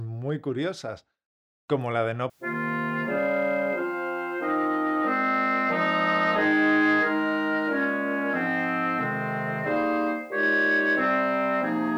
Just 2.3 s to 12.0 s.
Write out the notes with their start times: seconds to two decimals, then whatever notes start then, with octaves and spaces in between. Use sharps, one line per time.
2.41 C3 D#3 A#3 F4
3.07 C#3 G3 C#4 G#4 C5
3.73 F3 C4 F4 C5 F5
4.39 F3 C4 D#4 A#4 D#5
5.05 A#2 G#3 C4
5.70 A#2 F3 G#3 C4 D#4
6.36 D#3 G#3 D#4 G#4
7.02 D#3 G#3 D#4 A#4
7.68 A#2 G#3 C#4
8.33 G#2 F3 C4
8.99 F2 C3 D#3 G#3 C4
9.65 G3 A#3 D#4 G#4 C5
10.31 A#2 G#3 D#4 G4 C#5
10.97 C3 G3 C4
11.62 C3 F3 A#3 D#4 G#4